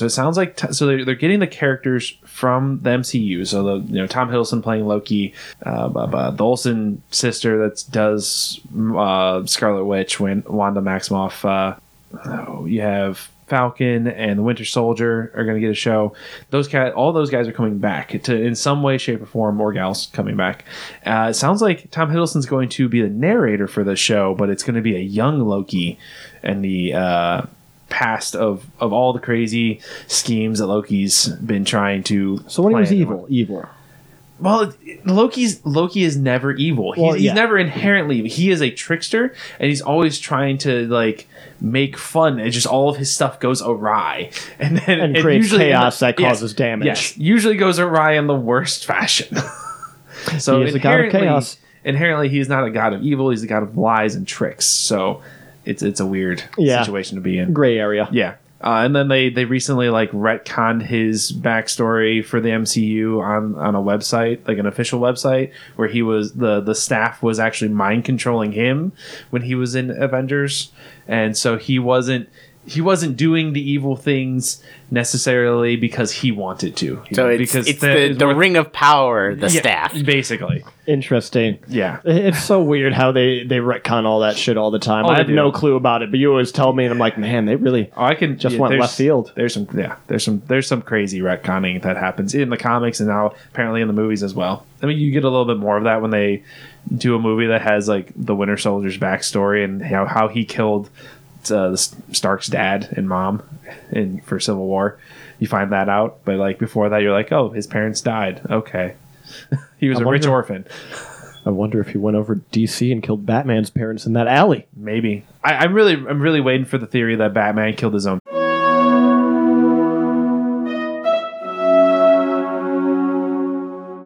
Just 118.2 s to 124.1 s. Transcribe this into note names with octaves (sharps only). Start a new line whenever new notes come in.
E3 B3 C#5
D#5
E5
F#3 C#4 E5